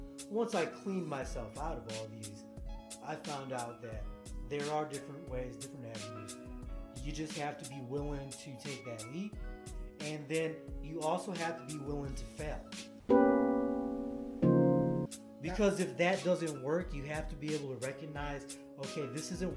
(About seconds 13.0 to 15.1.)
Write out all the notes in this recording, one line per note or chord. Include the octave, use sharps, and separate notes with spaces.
A#3 B3 C#4 G4 B4
C#3 E3 F3 A#3 D#4 C5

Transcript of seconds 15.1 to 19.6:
Because if that doesn't work, you have to be able to recognize, okay, this isn't